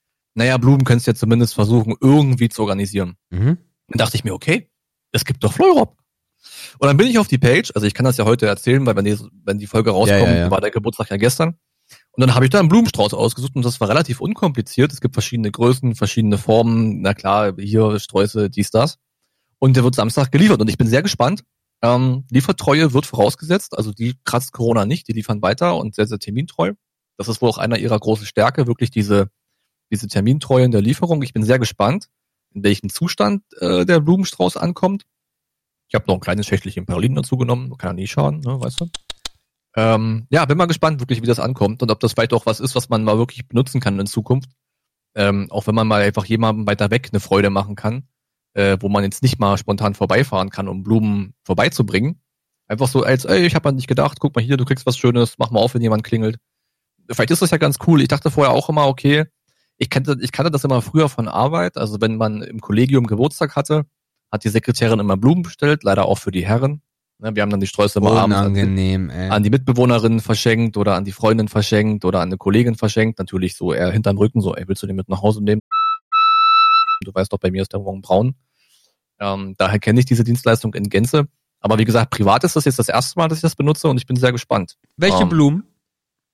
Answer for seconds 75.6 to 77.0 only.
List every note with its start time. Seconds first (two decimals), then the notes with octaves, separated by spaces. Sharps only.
75.71 E6
76.12 E6
76.86 E6